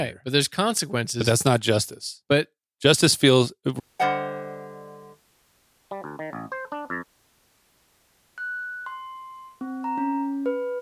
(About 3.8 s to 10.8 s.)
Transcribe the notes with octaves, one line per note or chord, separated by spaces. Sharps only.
D3 G3 C5 D#5 F#5 G5
G3
D2
D#3
A1
C5
D4
F2
F#6
C6
C4
A#5
C#4
B4